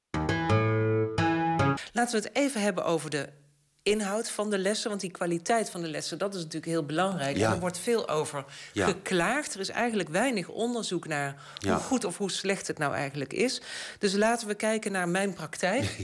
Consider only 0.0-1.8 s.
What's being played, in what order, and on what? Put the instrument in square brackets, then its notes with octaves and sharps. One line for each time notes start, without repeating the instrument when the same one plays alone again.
[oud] D#2
E3
A2
E3
C#3